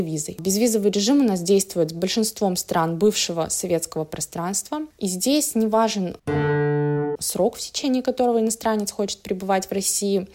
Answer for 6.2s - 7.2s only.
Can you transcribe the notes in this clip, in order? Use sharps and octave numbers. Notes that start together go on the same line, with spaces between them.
D3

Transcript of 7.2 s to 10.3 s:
срок, в течение которого иностранец хочет пребывать в России.